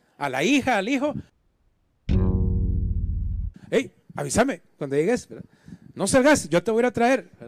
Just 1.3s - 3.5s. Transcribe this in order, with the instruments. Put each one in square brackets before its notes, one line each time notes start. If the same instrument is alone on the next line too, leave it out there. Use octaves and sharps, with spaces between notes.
[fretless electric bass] D#1 A1 F#2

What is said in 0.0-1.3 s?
a la hija, al hijo,